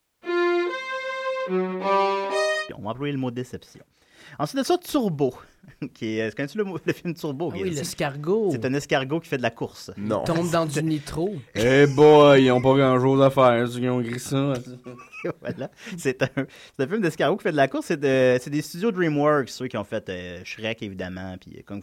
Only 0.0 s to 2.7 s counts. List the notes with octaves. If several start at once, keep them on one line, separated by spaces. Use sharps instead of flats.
F4
C5
F#3
G3
D#5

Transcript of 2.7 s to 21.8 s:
On va employer le mot déception. Ensuite de ça, Turbo. Qui est, connais-tu le, mot- le film Turbo? Ah oui, l'escargot. C'est un escargot qui fait de la course. Non. Tombe dans du nitro. Eh boy, ils ont pas grand chose à faire, ceux qui ont écrit ça. voilà. C'est un, film d'escargot qui fait de la course. C'est, de- c'est des studios DreamWorks, ceux qui ont fait euh, Shrek, évidemment, puis Kung